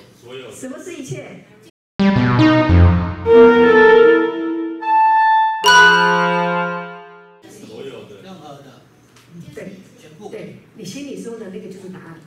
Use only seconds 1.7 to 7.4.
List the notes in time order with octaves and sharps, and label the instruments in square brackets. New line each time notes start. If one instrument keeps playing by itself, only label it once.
[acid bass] G3
B2
D#4
F2
[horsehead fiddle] B3 A#4
A4 A#4
E4
[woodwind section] A5
[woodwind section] F3 [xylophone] G#4 B5 F#6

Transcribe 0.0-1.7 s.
所有。什么是一切？